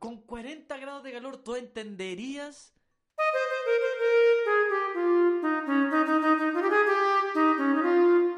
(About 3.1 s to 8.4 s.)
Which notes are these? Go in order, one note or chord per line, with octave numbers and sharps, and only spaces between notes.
D#5
C5
C5
A#4
C5
A#4
G#4
G4
F4
D#4
C#4
D#4
D#4
D#4
D#4
F4
G4
G#4
G4
D#4
C#4
D#4
F4